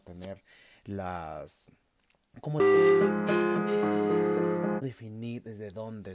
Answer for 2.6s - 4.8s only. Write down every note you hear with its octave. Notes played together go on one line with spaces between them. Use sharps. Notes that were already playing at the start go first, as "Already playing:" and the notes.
Already playing: G#2 G4
F3
G#3
G#3 F4
G#3
G#4
G#2
F3
F3
G#3